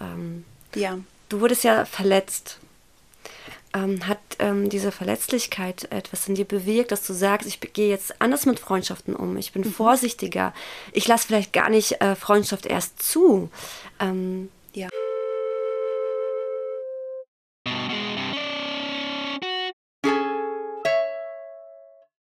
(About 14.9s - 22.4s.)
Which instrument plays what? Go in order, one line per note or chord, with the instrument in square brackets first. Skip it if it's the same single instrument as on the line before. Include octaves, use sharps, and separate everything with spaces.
[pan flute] A4 [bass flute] C5
[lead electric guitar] G2 B2
B2 G#3
G2 C3
C#4 D5
F#4
[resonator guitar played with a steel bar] C#4 G#4 A4 G#5
C#5 E5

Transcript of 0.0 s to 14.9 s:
Ähm, ja. Du wurdest ja verletzt. Ähm, hat ähm, diese Verletzlichkeit etwas in dir bewirkt, dass du sagst, ich gehe jetzt anders mit Freundschaften um, ich bin mhm. vorsichtiger, ich lasse vielleicht gar nicht äh, Freundschaft erst zu. Ähm, ja.